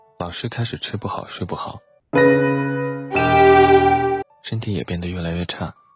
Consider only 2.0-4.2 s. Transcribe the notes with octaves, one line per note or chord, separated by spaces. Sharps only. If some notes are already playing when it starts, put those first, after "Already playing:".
C#3 B4 A#6
E1 G4 E7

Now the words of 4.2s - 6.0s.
身体也变得越来越差，